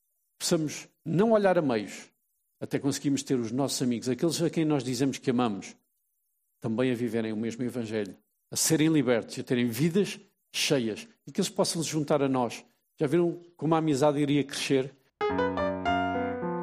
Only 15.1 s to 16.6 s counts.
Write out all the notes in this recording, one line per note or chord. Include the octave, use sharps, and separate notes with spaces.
G#4
F#2
B4
F#2 D5
F#2 F5
B3
F3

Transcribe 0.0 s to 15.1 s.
Possamos não olhar a meios, até conseguimos ter os nossos amigos, aqueles a quem nós dizemos que amamos, também a viverem o mesmo Evangelho, a serem libertos e a terem vidas cheias e que eles possam se juntar a nós. Já viram como a amizade iria crescer?